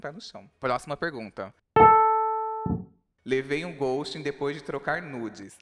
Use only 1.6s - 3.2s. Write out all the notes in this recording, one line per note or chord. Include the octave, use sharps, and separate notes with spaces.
A4